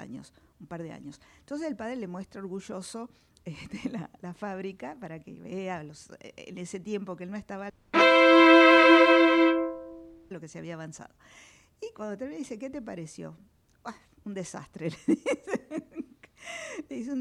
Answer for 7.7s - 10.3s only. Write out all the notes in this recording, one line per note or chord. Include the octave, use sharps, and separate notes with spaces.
E4 C5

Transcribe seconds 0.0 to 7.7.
años, un par de años. Entonces el padre le muestra orgulloso este, la, la, fábrica para que vea los, en ese tiempo que él no estaba